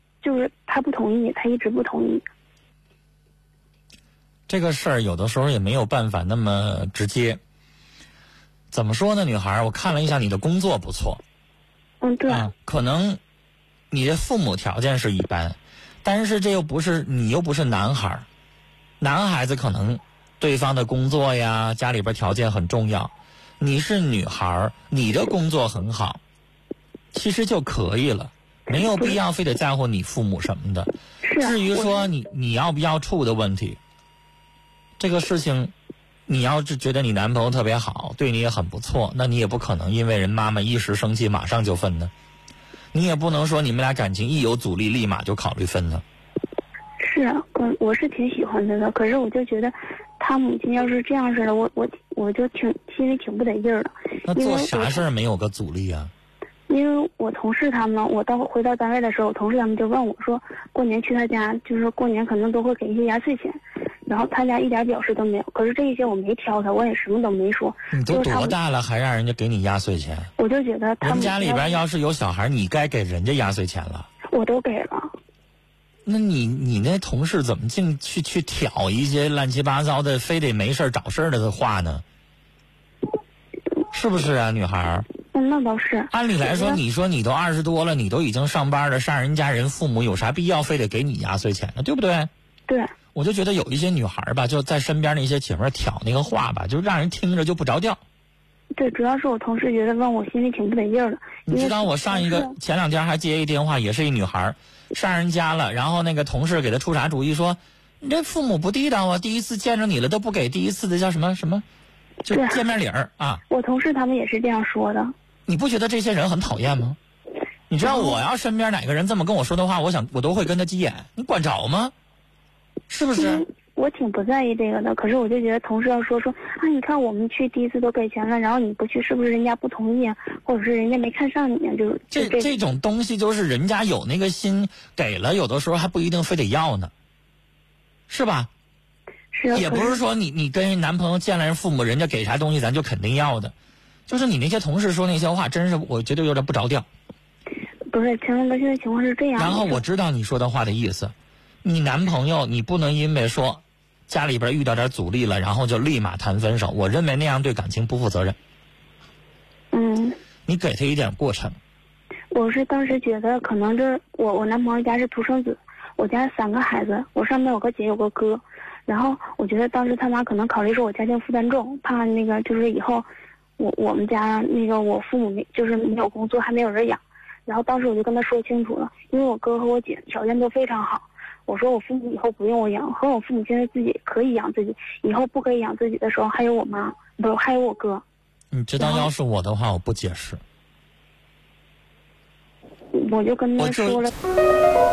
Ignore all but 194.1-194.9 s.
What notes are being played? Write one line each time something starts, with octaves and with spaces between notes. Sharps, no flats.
F#4
D#5
D#5
F5
B4